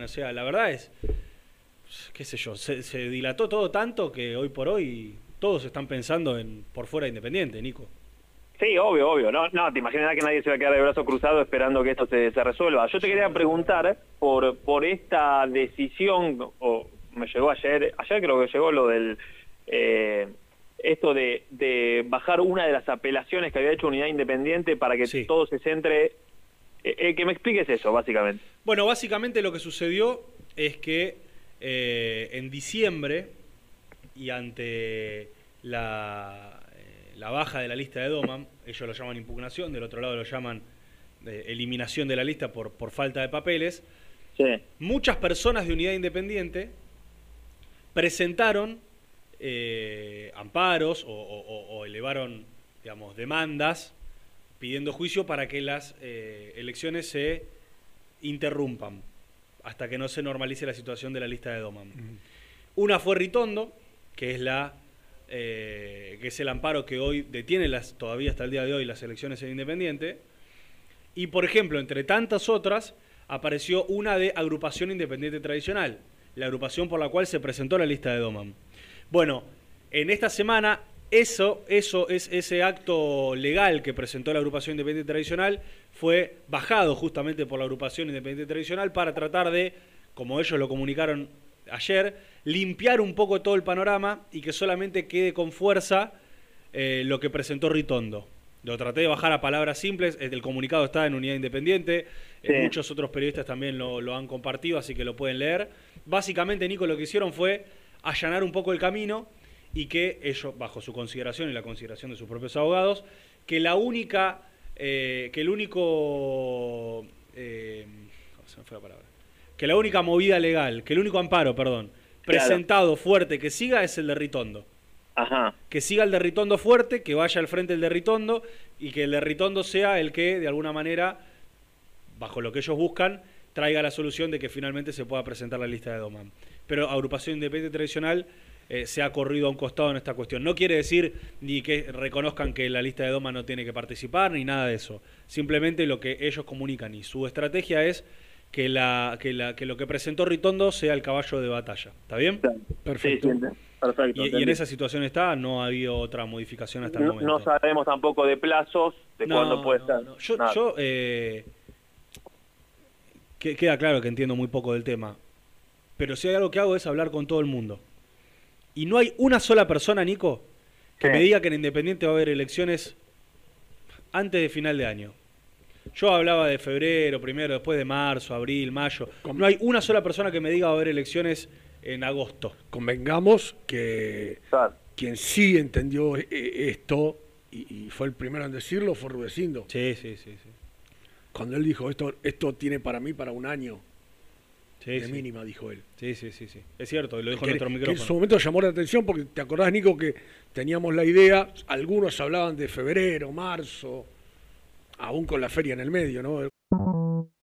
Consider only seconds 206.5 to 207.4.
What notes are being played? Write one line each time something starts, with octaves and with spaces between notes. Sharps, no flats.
F#3
G2
F#3
E3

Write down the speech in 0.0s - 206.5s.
O sea, la verdad es, qué sé yo, se, se dilató todo tanto que hoy por hoy todos están pensando en por fuera de Independiente, Nico. Sí, obvio, obvio. No, no, te imaginas que nadie se va a quedar de brazo cruzado esperando que esto se, se resuelva. Yo te quería preguntar por, por esta decisión, o me llegó ayer, ayer creo que llegó lo del... eh, esto de, de bajar una de las apelaciones que había hecho Unidad Independiente para que todo se centre... eh, eh, que me expliques eso, básicamente. Bueno, básicamente lo que sucedió es que en diciembre y ante la, la baja de la lista de Doman, ellos lo llaman impugnación, del otro lado lo llaman eh, eliminación de la lista por, por falta de papeles, muchas personas de Unidad Independiente presentaron eh, amparos o, o- o- o elevaron, digamos, demandas pidiendo juicio para que las eh, elecciones se interrumpan hasta que no se normalice la situación de la lista de Doman. Una fue Ritondo, que es la eh, que es el amparo que hoy detiene las todavía hasta el día de hoy las elecciones en Independiente. Y por ejemplo, entre tantas otras, apareció una de agrupación independiente tradicional, la agrupación por la cual se presentó la lista de Doman. Bueno, en esta semana eso, eso es ese acto legal que presentó la agrupación independiente tradicional fue bajado justamente por la agrupación independiente tradicional para tratar de, como ellos lo comunicaron ayer, limpiar un poco todo el panorama y que solamente quede con fuerza eh, lo que presentó Ritondo. Lo traté de bajar a palabras simples, el comunicado está en Unidad Independiente, eh, muchos otros periodistas también lo, lo han compartido, así que lo pueden leer. Básicamente, Nico, lo que hicieron fue allanar un poco el camino y que ellos, bajo su consideración y la consideración de sus propios abogados, que la única, eh, que el único, eh, ¿cómo se me fue la palabra? Que la única movida legal, que el único amparo, perdón, presentado fuerte que siga es el de Ritondo. Ajá. Que siga el de Ritondo fuerte, que vaya al frente el de Ritondo y que el de Ritondo sea el que, de alguna manera, bajo lo que ellos buscan, traiga la solución de que finalmente se pueda presentar la lista de Doman. Pero Agrupación Independiente Tradicional eh, se ha corrido a un costado en esta cuestión. No quiere decir ni que reconozcan que la lista de Doman no tiene que participar, ni nada de eso. Simplemente lo que ellos comunican y su estrategia es que, la, que, la, que lo que presentó Ritondo sea el caballo de batalla. ¿Está bien? Perfecto. Sí, sí, perfecto. Y, y en esa situación está, no ha habido otra modificación hasta el no, momento. no sabemos tampoco de plazos, de No, cuándo puede no, estar. Yo, yo, eh, que- queda claro que entiendo muy poco del tema, pero si hay algo que hago es hablar con todo el mundo. Y no hay una sola persona, Nico, que me diga que en Independiente va a haber elecciones antes de final de año. Yo hablaba de febrero, primero, después de marzo, abril, mayo. No hay una sola persona que me diga va a haber elecciones en agosto. Convengamos que quien sí entendió eh, esto y, y fue el primero en decirlo fue Rudecindo. Sí, sí, sí, sí. Cuando él dijo esto, esto tiene para mí para un año Sí, de sí. mínima, dijo él. Sí, sí, sí, sí. Es cierto, y lo dijo que, en nuestro que micrófono. en su momento llamó la atención porque te acordás, Nico, que teníamos la idea, algunos hablaban de febrero, marzo, aún con la feria en el medio, ¿no?